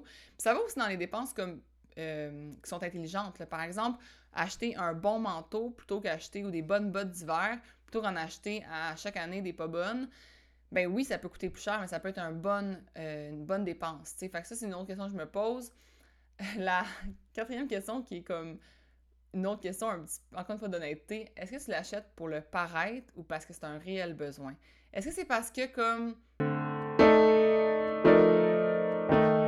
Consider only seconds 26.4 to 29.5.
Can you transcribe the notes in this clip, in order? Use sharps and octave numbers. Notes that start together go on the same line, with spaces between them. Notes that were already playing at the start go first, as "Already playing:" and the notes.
Already playing: D3 A3 C4
A3 D#4 A4 D5
F3 A3 D#4 A#4 D5
D#3 A3 D#4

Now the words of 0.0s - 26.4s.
Puis ça va aussi dans les dépenses comme euh, qui sont intelligentes. Par exemple, acheter un bon manteau plutôt qu'acheter ou des bonnes bottes d'hiver, plutôt qu'en acheter à chaque année des pas bonnes. Ben oui, ça peut coûter plus cher, mais ça peut être euh, une bonne dépense. Fait que ça, c'est une autre question que je me pose. La quatrième question qui est comme une autre question, un petit, encore une fois d'honnêteté, est-ce que tu l'achètes pour le paraître ou parce que c'est un réel besoin? Est-ce que c'est parce que comme